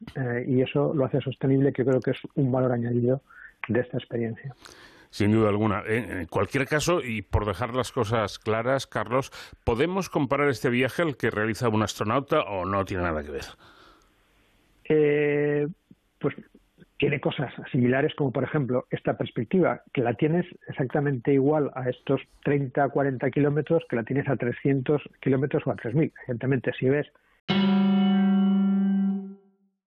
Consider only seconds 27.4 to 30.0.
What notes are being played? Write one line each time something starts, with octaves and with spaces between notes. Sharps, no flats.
G3 F#4